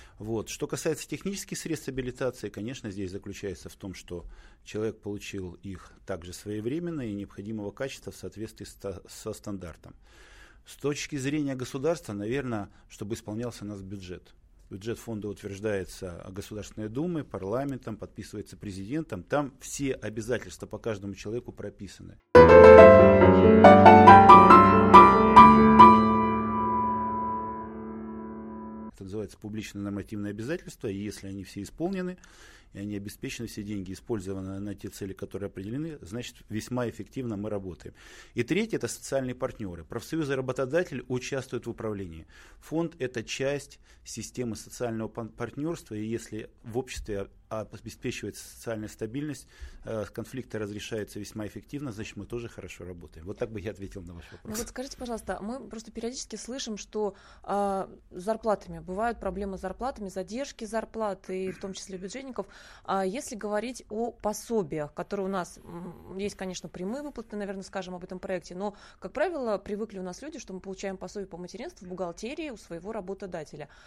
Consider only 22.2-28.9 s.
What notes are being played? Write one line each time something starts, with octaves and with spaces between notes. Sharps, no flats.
E2 B4
A4 C5
A3
A4 C5
G2 C5 E5
G3
F#2
A3
G2 D5 F#5
A3 F#5 A5
C2 G5 B5
F#3 B5 D6
G2 C6 E6
A3
C2 B5 D6
A3
D2 B5 D6
A3
A2 B5 D6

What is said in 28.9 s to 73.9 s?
Это называется публичное нормативное обязательство. И если они все исполнены, и они обеспечены, все деньги использованы на те цели, которые определены, значит, весьма эффективно мы работаем. И третье– это социальные партнеры. Профсоюзы работодатель участвуют в управлении. Фонд– это часть системы социального партнерства, и если в обществе обеспечивается социальная стабильность, э, конфликты разрешаются весьма эффективно, значит, мы тоже хорошо работаем. Вот так бы я ответил на ваш вопрос. Ну вот скажите, пожалуйста, мы просто периодически слышим, что э, зарплатами бывают проблемы с зарплатами, задержки зарплат, и в том числе бюджетников. А если говорить о пособиях, которые у нас есть, конечно, прямые выплаты, наверное, скажем об этом проекте, но, как правило, привыкли у нас люди, что мы получаем пособие по материнству в бухгалтерии у своего работодателя.